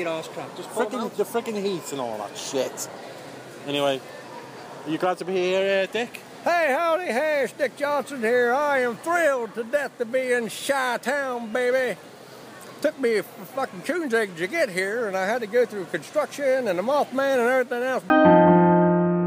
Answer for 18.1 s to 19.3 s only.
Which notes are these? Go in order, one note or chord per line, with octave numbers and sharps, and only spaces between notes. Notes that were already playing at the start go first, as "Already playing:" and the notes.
Already playing: C4 D#4 D#5 G5
F3
F3